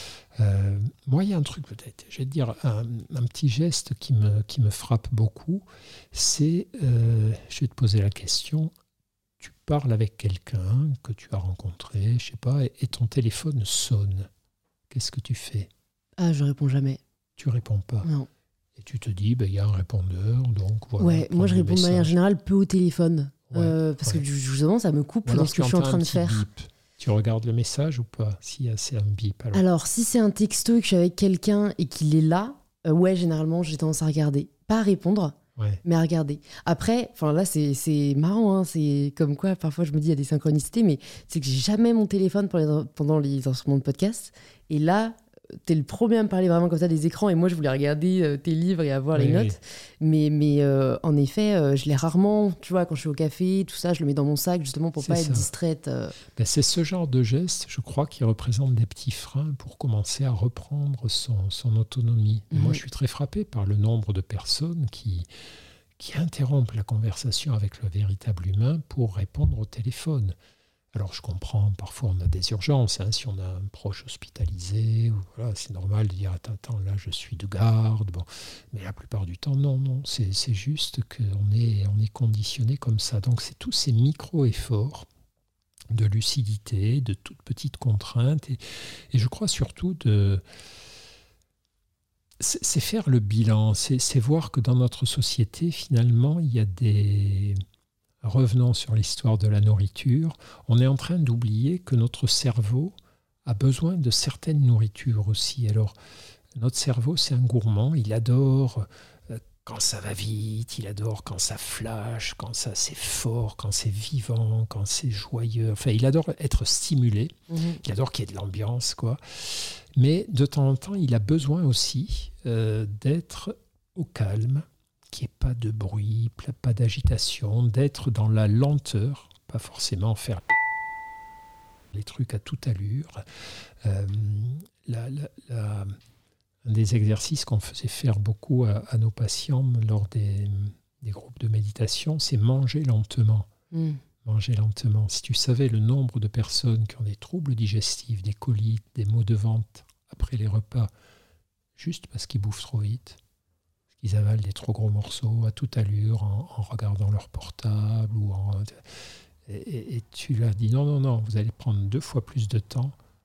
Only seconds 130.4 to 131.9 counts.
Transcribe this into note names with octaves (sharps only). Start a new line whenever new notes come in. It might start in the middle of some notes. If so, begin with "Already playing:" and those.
A5 B6